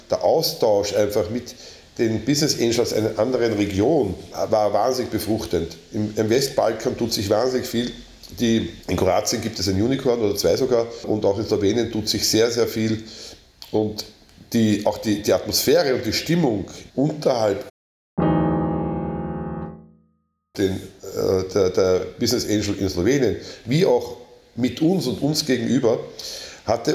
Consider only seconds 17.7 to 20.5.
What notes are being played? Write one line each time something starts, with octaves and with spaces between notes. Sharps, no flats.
D1 E2 D#4